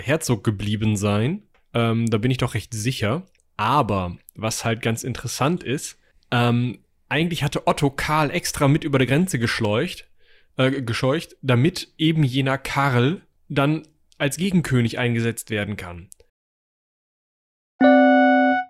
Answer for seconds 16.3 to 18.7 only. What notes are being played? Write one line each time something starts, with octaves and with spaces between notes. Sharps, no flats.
C4 D5 F#5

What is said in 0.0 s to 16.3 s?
Herzog geblieben sein. Ähm, da bin ich doch recht sicher. Aber was halt ganz interessant ist, ähm, eigentlich hatte Otto Karl extra mit über die Grenze geschleucht, äh, gescheucht, damit eben jener Karl dann als Gegenkönig eingesetzt werden kann.